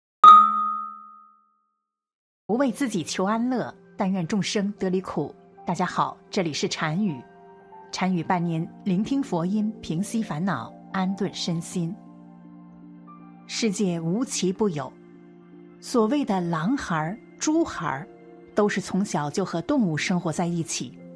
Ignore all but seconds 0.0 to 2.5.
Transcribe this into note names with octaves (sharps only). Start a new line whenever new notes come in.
D#6 E6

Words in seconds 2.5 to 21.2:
不为自己求安乐，但愿众生得离苦。大家好，这里是禅语，禅语伴您聆听佛音，平息烦恼，安顿身心。世界无奇不有，所谓的狼孩、猪孩，都是从小就和动物生活在一起，